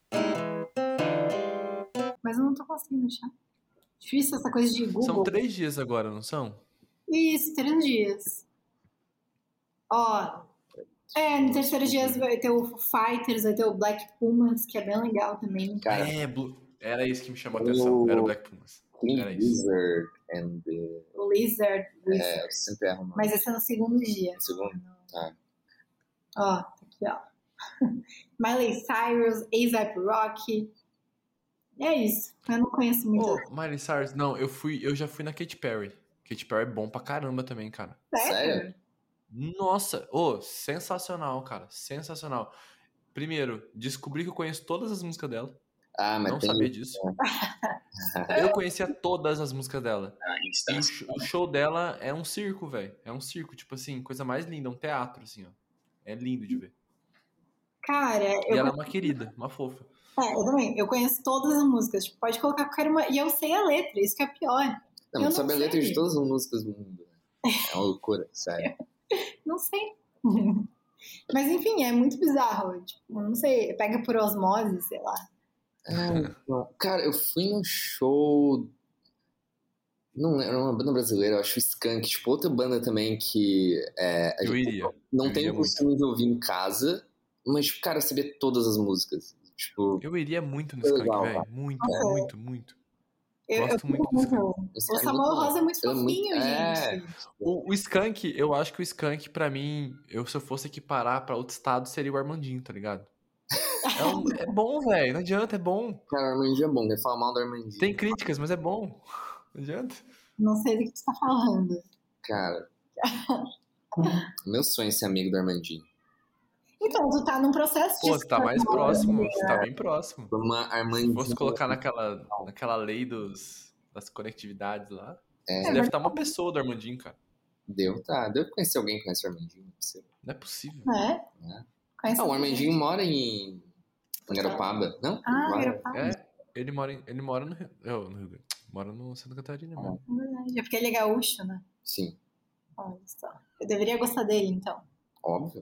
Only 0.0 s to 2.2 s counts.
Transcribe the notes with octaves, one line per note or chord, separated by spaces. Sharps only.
A2 G3 G#3 A#3 D#4 E4
E3 G#3
C4
D3 E3 D4 D#4 F4
G3 G#3 F4
B3 C4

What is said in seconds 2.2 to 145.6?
Mas eu não tô conseguindo achar. Difícil essa coisa de Google. São três dias agora, não são? Isso, três dias. Ó, é, no terceiro dia vai ter o Fighters, vai ter o Black Pumas, que é bem legal também. Cara, É, era isso que me chamou a atenção. Era o Black Pumas. King Era isso. Wizard and the... O Lizard, Wizard. É, eu sempre erro o. Mas esse é no segundo dia. No segundo? Tá. Ó, tá aqui, ó. Miley Cyrus, A$AP Rocky. É isso. Eu não conheço muito. Ô, Miley Cyrus, não, eu fui, eu já fui na Katy Perry. Katy Perry é bom pra caramba também, cara. sério? Nossa, ô, sensacional, cara, sensacional. Primeiro, descobri que eu conheço todas as músicas dela. Ah, mas não tem... sabia disso. Eu conhecia todas as músicas dela. Ah, E o, show dela é um circo, velho. É um circo, tipo assim, coisa mais linda, um teatro, assim, ó. É lindo de ver. Cara, E eu, ela é uma querida, uma fofa. é, eu também. Eu conheço todas as músicas. Tipo, pode colocar qualquer uma. E eu sei a letra, isso que é pior. Não, eu mas não sabe a letra de todas as músicas do mundo. né? É uma loucura, sério. Não sei. Mas enfim, é muito bizarro. Tipo, não sei, pega por osmose, sei lá. Ah, não. Cara, eu fui num show. Não lembro, era uma banda brasileira, eu acho Skank, tipo, outra banda também que é, a Eu gente iria. não eu tem o costume de ouvir em casa, mas, tipo, cara, saber todas as músicas. Tipo, Eu iria muito no legal, velho. Muito, Nossa. muito, muito. Eu, eu Gosto fico muito do. Skank. O Samuel Rosa é muito é muito- fofinho, é. gente. O, o Skank, eu acho que o Skank, pra mim, eu, se eu fosse equiparar pra outro estado, seria o Armandinho, tá ligado? É, um- é bom, velho. Não adianta, é bom. cara, o Armandinho é bom, falar mal do Armandinho. Tem críticas, mas é bom. Não adianta. Não sei do que tu tá falando. Cara. meu sonho é ser amigo do Armandinho. Então, tu tá num processo de. Pô, você tá mais próximo. né? Você tá bem próximo. Uma Se Armandinho. fosse colocar naquela, naquela lei dos, das conectividades lá, É, você deve estar uma pessoa do Armandinho, cara. deu, tá. Deu conhecer alguém que conhece o Armandinho. não é possível. Não é possível. Né? É. Conhece Ah, o Armandinho mora em. Garopaba. Não? Ah, Garopaba. É, ele mora, em- ele mora no Rio, oh, no Rio Grande. Mora no Santa Catarina, mano. É verdade. É porque ele é gaúcho, né? Sim, Olha só. Eu deveria gostar dele, então. Óbvio.